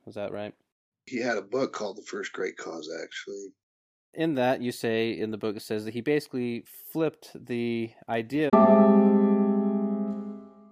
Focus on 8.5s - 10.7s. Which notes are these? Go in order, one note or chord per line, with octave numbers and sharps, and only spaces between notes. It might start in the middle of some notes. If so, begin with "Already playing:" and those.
G3 G#3 C4 E5 A5 D6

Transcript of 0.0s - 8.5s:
Is that right? He had a book called The First Great Cause, actually. In that, you say in the book, it says that he basically flipped the idea